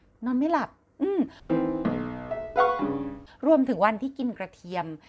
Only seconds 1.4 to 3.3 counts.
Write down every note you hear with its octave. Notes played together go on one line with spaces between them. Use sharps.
D#3 E3 C4
B1
E5
B4 F5 F#5 C#6
G2 C#3